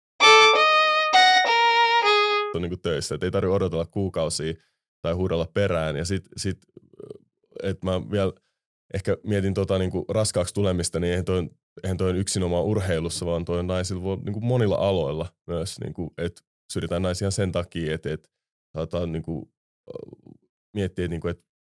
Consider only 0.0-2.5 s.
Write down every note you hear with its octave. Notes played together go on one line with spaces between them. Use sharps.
A4 D6
D#5
F#5 A#6
A#4
G#4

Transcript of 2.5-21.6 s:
on niin kuin töissä. Että ei tarvitse odotella kuukausia tai huudella perään. Ja sit, sit että mä vielä ehkä mietin tota niin kuin raskaaksi tulemista, niin eihän toi, eihän toi yksinomaan urheilussa, vaan toi naisilla voi, niin kuin monilla aloilla myös, niin kuin, että syrjitään naisia sen takia, että, että saataan niin kuin, miettiä, että, niin kuin, että